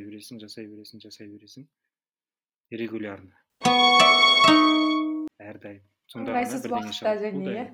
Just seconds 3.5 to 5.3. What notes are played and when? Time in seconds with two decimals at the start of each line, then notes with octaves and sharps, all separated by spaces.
3.65 B3 C#6
3.99 D5 E5
4.44 D#4 E5